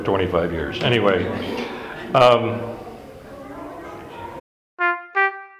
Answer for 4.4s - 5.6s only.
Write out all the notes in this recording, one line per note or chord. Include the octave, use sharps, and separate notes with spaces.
F4
G4